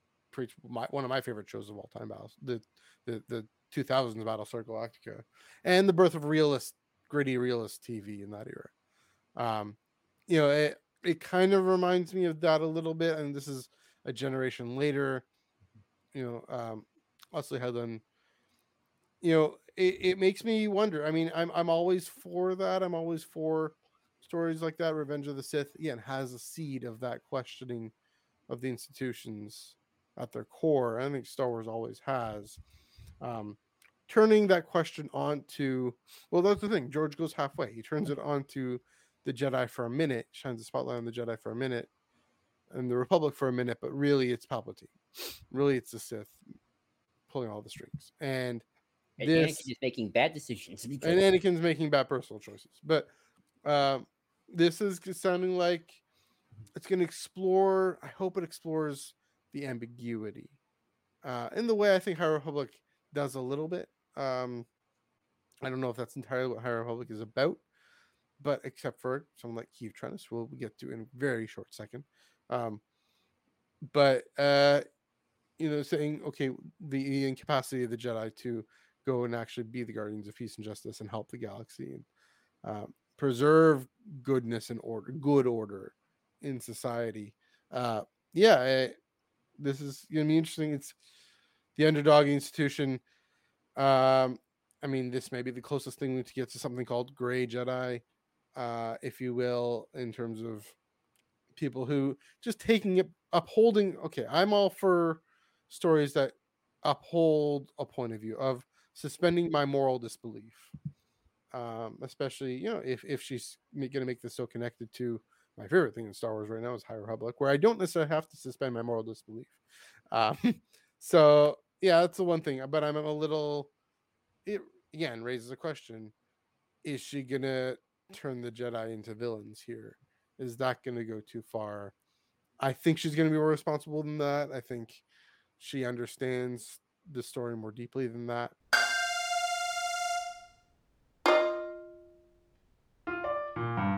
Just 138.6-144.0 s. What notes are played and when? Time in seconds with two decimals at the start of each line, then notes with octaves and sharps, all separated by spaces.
138.73 F5 G6
141.26 F4 D#5
143.07 F4
143.24 D5
143.56 A#2
143.77 G2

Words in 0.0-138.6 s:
preached my, one of my favorite shows of all time, battles, the, the, the 2000s Battlestar Galactica, and the birth of realist, gritty realist TV in that era. Um, you know, it, it kind of reminds me of that a little bit, and this is a generation later. You know, um, Leslie Headland. You know, it, it makes me wonder. I mean, I'm I'm always for that. I'm always for stories like that. Revenge of the Sith again has a seed of that questioning of the institutions at their core. I think Star Wars always has. Um, turning that question on to well, that's the thing. George goes halfway. He turns it on to the Jedi for a minute, shines a spotlight on the Jedi for a minute, and the Republic for a minute, but really it's Palpatine. Really, it's the Sith pulling all the strings. And And this Anakin is making bad decisions. and Anakin's making bad personal choices. But um, this is sounding like it's going to explore. I hope it explores the ambiguity uh, in the way I think High Republic does a little bit. Um, I don't know if that's entirely what High Republic is about, but except for someone like Keeve Trennis, we'll get to in a very short second. Um, but uh, you know, saying okay, the incapacity of the Jedi to go and actually be the guardians of peace and justice and help the galaxy and uh, preserve goodness and order, good order in society. Uh, yeah, eh, this is going to be interesting. It's the underdog institution. Um, I mean, this may be the closest thing to get to something called Gray Jedi. uh, if you will, in terms of people who just taking it, upholding. Okay, I'm all for stories that uphold a point of view of suspending my moral disbelief. Um, especially, you know, if if she's going to make this so connected to my favorite thing in Star Wars right now is High Republic, where I don't necessarily have to suspend my moral disbelief. Um, so yeah, that's the one thing. But I'm a little. It again raises a question: Is she gonna turn the Jedi into villains here? Is that gonna go too far? I think she's gonna be more responsible than that. I think she understands the story more deeply than that.